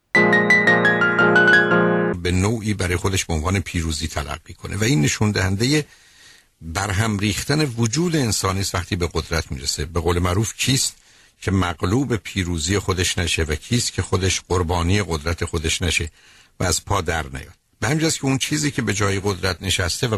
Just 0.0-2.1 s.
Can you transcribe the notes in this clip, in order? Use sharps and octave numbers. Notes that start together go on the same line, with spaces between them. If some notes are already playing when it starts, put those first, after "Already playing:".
A#2 F3 G#3 B6
A#6
B6
A#2 F3 G#3 A#6
G#6
F6
A#2 F3 G#3 F6
F#6
F#6
G#6
A#2 F3 G#3 F6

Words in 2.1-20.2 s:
به نوعی برای خودش به عنوان پیروزی تلقی کنه. و این نشون دهنده برهم ریختن وجود انسانی است وقتی به قدرت می‌رسه. به قول معروف کیست که مغلوب پیروزی خودش نشه و کیست که خودش قربانی قدرت خودش نشه و از پا در نیاد. به همجاست که اون چیزی که به جای قدرت نشسته و